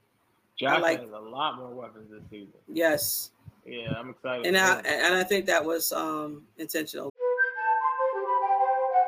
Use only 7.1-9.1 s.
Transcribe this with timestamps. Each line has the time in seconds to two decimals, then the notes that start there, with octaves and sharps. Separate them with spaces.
7.17 B4
7.37 G6
7.56 A5
7.80 C6
7.98 C5
8.14 G4
8.26 B5
8.40 G5
8.59 C5
8.90 F#5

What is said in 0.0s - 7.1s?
Josh like- has a lot more weapons this season. Yes. Yeah, I'm excited. and I and I think that was um intentional.